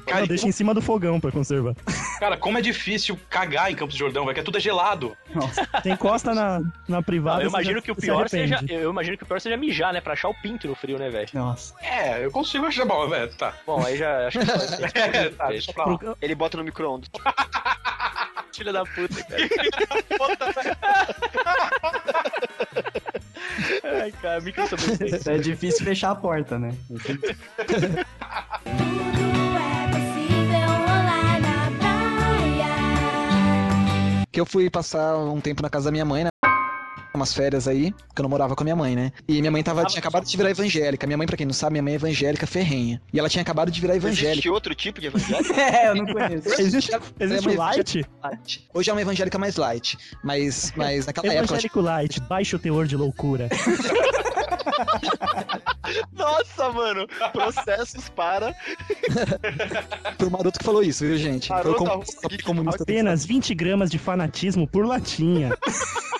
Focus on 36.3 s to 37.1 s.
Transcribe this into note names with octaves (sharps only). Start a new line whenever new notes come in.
C6 D#6 G6 C#7